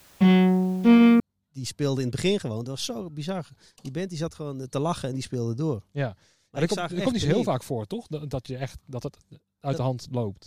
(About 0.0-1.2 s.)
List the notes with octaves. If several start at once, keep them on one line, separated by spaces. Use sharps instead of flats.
F#3
A#3